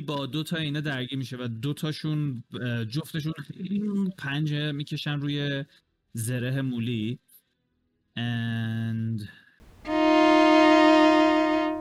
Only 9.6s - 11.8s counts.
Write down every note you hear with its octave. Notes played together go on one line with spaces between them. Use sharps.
D#4 F4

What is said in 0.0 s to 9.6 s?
با دو تا اینا درگیر میشه و دو تاشون جفتشون پنجه می‌کشن روی زره مولی. And